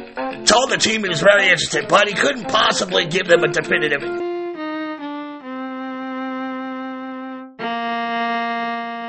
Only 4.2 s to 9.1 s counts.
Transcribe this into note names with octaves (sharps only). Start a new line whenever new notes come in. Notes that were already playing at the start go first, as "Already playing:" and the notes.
Already playing: F4
D#4
D4
C4
A#3